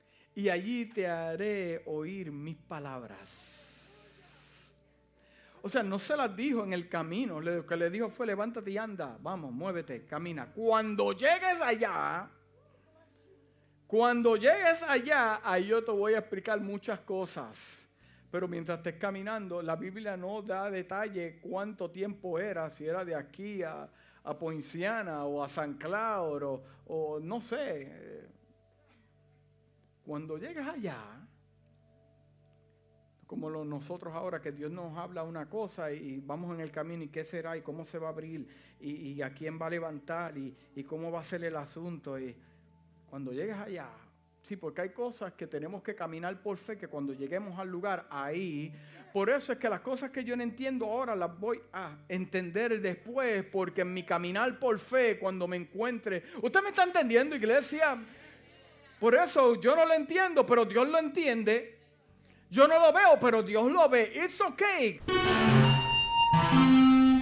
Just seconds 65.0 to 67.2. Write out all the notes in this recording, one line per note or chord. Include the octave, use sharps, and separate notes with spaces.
F#4
D2 A3
C3
A#5
E3
C4